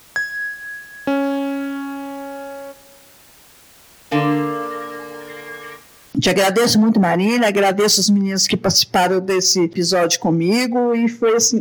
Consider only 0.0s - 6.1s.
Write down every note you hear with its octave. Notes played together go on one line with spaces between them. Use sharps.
G#6
C#4
D3 A#3 D4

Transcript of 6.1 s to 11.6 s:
Te agradeço muito, Marina, agradeço os meninos que participaram desse episódio comigo e foi assim,